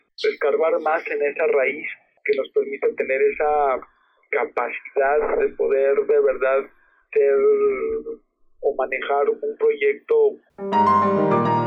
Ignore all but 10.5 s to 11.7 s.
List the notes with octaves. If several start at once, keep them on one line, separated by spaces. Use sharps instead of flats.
G3
G#2 A#5
G#2 C6
G3
D#3
A#2 D6
A#2 A#5